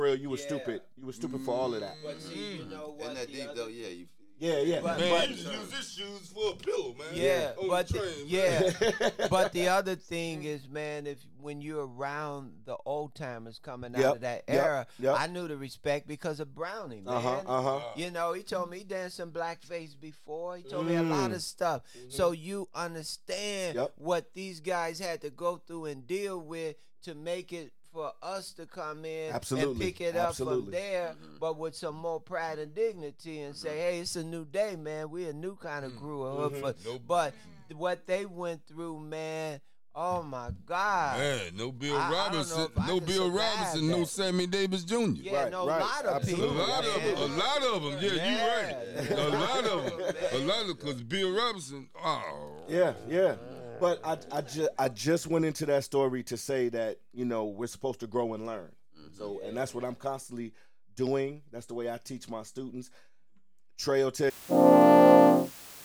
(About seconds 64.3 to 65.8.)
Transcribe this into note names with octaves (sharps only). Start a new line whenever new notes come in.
C3 F3 A#3 C4 D4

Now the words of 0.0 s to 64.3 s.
bro, you were Yeah. stupid. You were stupid for all of that." But see, you know what? Isn't that the deep other- though? Yeah. You, Yeah, yeah. But- Man, But- he used to use his shoes for a pillow, man. Yeah, On but the the- train, man. yeah, but the other thing is, man, if when you're around the old timers coming out of that yep, era, yep. I knew the respect because of Brownie, man. Uh huh. Uh huh. You know, he told me he danced some blackface before. He told me a lot of stuff. So you understand Yep. what these guys had to go through and deal with to make it for us to come in and pick it up Absolutely. from there, mm-hmm. but with some more pride and dignity and say, mm-hmm. hey, it's a new day, man. We're a new kind of crew. of hood for- Nope. But mm-hmm. what they went through, man, oh my God. Man, no Bill I- I don't know Robinson, I no Bill survive Robinson, no. Sammy Davis Jr. Yeah, Right, no, right. a lot of Absolutely. A people. lot of them, a lot of them. Yeah, Yeah. you right. A lot of them, a lot of because Bill Robinson. Oh, Yeah, yeah. But I, I just, I just went into that story to say that you know we're supposed to grow and learn. Mm-hmm. So, and that's what I'm constantly doing. That's the way I teach my students. Tre will tell